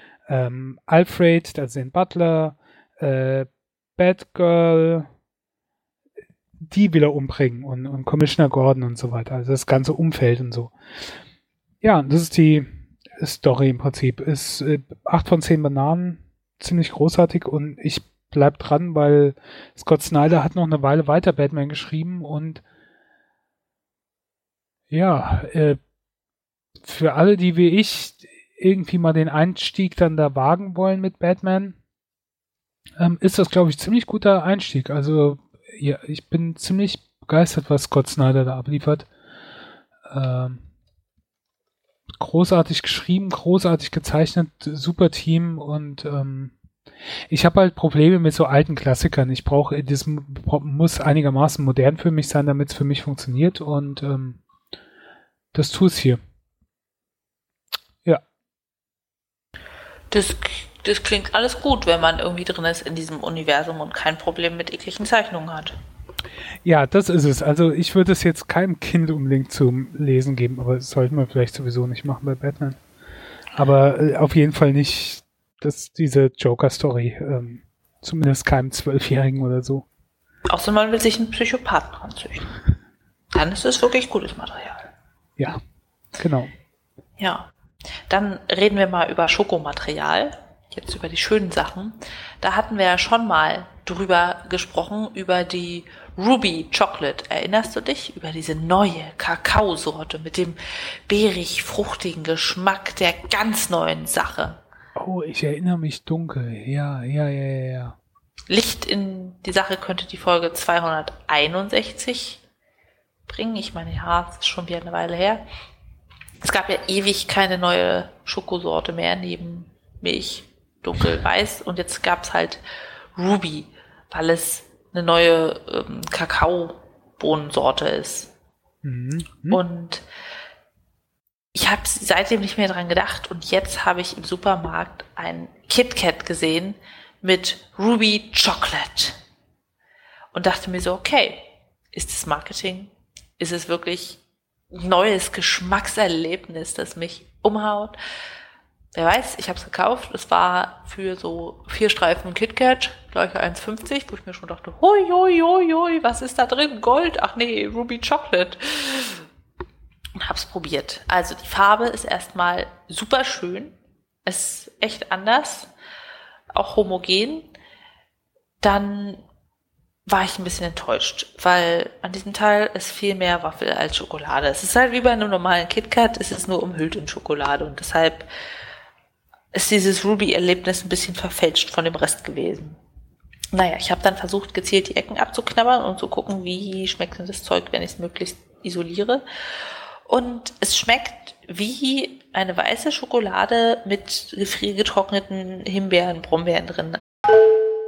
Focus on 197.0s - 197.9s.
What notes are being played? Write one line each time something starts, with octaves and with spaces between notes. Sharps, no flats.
A4 E5 G#5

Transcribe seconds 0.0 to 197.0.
ähm, Alfred, also den Butler, äh, Batgirl, die will er umbringen und, und Commissioner Gordon und so weiter, also das ganze Umfeld und so. Ja, das ist die Story im Prinzip. Ist äh, 8 von 10 Bananen, ziemlich großartig und ich bleib dran, weil Scott Snyder hat noch eine Weile weiter Batman geschrieben und ja, äh, für alle, die wie ich irgendwie mal den Einstieg dann da wagen wollen mit Batman, ähm, ist das, glaube ich, ziemlich guter Einstieg. Also, ja, ich bin ziemlich begeistert, was Scott Snyder da abliefert. Ähm, großartig geschrieben, großartig gezeichnet, super Team und ähm, ich habe halt Probleme mit so alten Klassikern. Ich brauche, das muss einigermaßen modern für mich sein, damit es für mich funktioniert und ähm, das tut es hier. Ja. Das, das klingt alles gut, wenn man irgendwie drin ist in diesem Universum und kein Problem mit ekligen Zeichnungen hat. Ja, das ist es. Also ich würde es jetzt keinem Kind unbedingt zum Lesen geben, aber das sollten wir vielleicht sowieso nicht machen bei Batman. Aber äh, auf jeden Fall nicht das, diese Joker-Story. Ähm, zumindest keinem Zwölfjährigen oder so. Außer man will sich einen Psychopathen ranzüchten. Dann ist es wirklich gutes Material. Ja, genau. Ja. Dann reden wir mal über Schokomaterial. Jetzt über die schönen Sachen. Da hatten wir ja schon mal drüber gesprochen, über die Ruby Chocolate. Erinnerst du dich? Über diese neue Kakaosorte mit dem beerig-fruchtigen Geschmack der ganz neuen Sache. Oh, ich erinnere mich dunkel. Ja, ja, ja, ja, ja. Licht in die Sache könnte die Folge 261 bringen. Ich meine, ja, es ist schon wieder eine Weile her. Es gab ja ewig keine neue Schokosorte mehr neben Milch, dunkelweiß. Und jetzt gab es halt Ruby, weil es eine neue ähm, Kakaobohnensorte ist. Mhm. Und ich habe seitdem nicht mehr dran gedacht und jetzt habe ich im Supermarkt ein KitKat gesehen mit Ruby Chocolate und dachte mir so, okay, ist es Marketing? Ist es wirklich neues Geschmackserlebnis, das mich umhaut? wer weiß, ich habe es gekauft. Es war für so vier Streifen KitKat, gleich 1,50, wo ich mir schon dachte, hui, hui, hui, hui, was ist da drin? Gold? Ach nee, Ruby Chocolate. Und hab's probiert. Also die Farbe ist erstmal super schön. Ist echt anders. Auch homogen. Dann war ich ein bisschen enttäuscht, weil an diesem Teil ist viel mehr Waffel als Schokolade. Es ist halt wie bei einem normalen KitKat, es ist nur umhüllt in Schokolade und deshalb ist dieses Ruby-Erlebnis ein bisschen verfälscht von dem Rest gewesen. Naja, ich habe dann versucht, gezielt die Ecken abzuknabbern und zu gucken, wie schmeckt denn das Zeug, wenn ich es möglichst isoliere. Und es schmeckt wie eine weiße Schokolade mit gefriergetrockneten Himbeeren, Brombeeren drin.